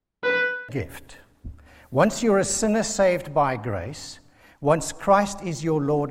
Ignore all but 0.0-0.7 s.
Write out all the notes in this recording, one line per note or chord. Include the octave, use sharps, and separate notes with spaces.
B4